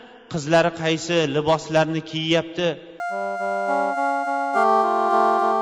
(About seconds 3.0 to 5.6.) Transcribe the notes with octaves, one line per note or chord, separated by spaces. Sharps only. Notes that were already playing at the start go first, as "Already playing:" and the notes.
Already playing: F5
G3
G3
C#4
C#4
C#4
A3 G4
F4
A3
A3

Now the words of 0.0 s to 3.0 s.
Qizlari qaysi liboslarni kiyyapti